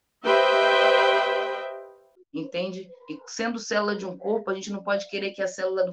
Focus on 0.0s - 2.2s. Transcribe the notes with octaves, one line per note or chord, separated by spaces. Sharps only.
G4 B4 C5 D#5 E5 G5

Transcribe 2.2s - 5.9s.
entende? E sendo célula de um corpo, a gente não pode querer que a célula do